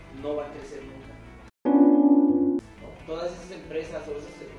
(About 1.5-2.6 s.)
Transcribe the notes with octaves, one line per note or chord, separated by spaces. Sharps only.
B3 C#4 D4 F4 B4